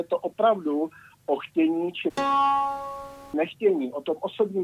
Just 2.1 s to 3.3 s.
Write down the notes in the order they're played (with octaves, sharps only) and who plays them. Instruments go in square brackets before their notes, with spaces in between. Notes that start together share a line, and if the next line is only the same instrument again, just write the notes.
[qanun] C#4